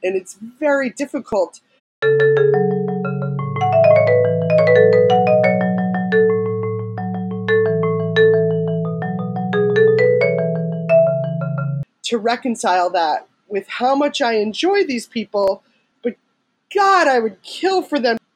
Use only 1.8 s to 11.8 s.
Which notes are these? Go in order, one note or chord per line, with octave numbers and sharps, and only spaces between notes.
C#3 A4
C#3 A4
C#3 G#4
F#3
F#3
F#3
C#3
C#3
A2
A2 F#5
E3 E5
D#5
A2
C#5
A2 B4
E3
E3
D#5
A2 C#5
B4
F#3 A4
B2 B4
F#3 F#5
B2 D#5
F#3 C#5
F#3
F#3
F#3
A2 A4
A2
A2
A2
A2
F#3
F#3
A2
A2 A4
E3
A2
E3
A2 A4
E3
E3
E3
B2
F#3
B2
F#3
B2 G#4
B2
A4
B2
B4
B2
E3 C#5
E3
E3
E3
C#3 E5
C#3
E3
C#3
C#3